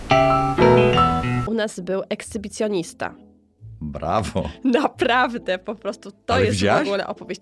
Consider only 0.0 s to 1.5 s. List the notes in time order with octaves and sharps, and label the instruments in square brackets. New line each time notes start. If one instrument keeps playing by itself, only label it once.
[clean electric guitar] C#3 G4 [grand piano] E5
[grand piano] E6
[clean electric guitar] E2 A#4 [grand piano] B2 A3 B3
[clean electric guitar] G#3
[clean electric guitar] E2 B3 [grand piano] E6 F7
[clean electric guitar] B2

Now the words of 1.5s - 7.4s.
U nas był ekshibicjonista. Brawo. Naprawdę, po prostu to ale jest widziałaś? w ogóle opowieść.